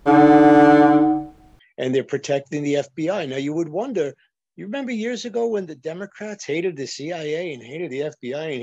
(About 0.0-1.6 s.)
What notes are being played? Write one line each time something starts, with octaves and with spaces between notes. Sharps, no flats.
D3 D#4 F#5